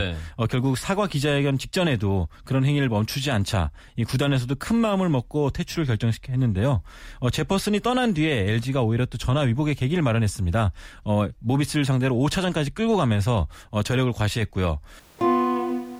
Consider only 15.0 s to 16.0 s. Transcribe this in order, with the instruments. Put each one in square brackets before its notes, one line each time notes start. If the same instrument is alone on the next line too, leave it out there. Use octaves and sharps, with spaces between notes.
[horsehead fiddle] B3 [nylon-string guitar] F4